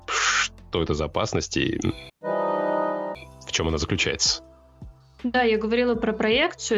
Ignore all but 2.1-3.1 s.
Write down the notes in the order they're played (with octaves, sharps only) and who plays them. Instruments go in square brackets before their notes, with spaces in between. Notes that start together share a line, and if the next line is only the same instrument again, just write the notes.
[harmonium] E3 F3 G3 D#4 B4 D#5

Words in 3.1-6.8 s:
в чем она заключается? Да, я говорила про проекцию.